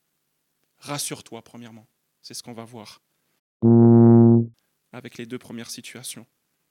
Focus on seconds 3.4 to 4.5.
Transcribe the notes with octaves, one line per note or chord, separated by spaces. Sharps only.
A#2